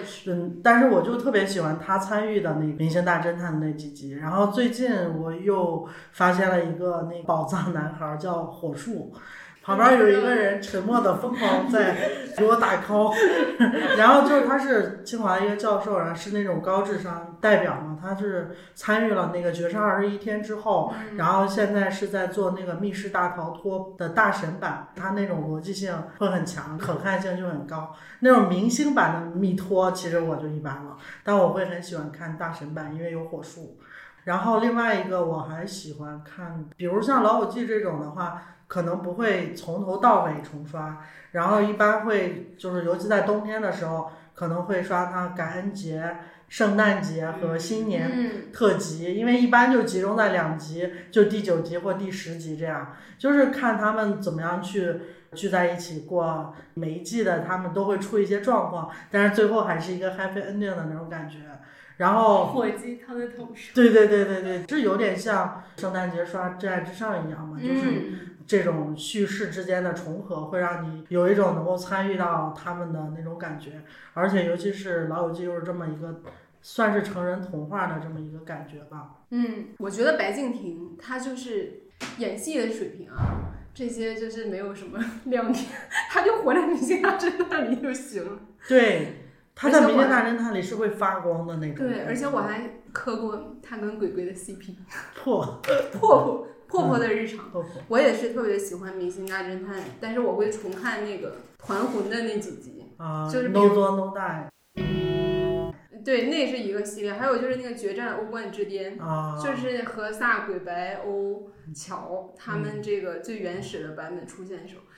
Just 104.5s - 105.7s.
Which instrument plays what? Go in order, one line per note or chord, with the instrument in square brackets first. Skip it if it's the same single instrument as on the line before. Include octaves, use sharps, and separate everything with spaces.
[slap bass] G1 G3 [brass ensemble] E3 [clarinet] F#4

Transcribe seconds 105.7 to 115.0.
对，那是一个系列，还有就是那个《决战欧冠之巅》，就是和萨、鬼白、欧、乔他们这个最原始的版本出现的时候，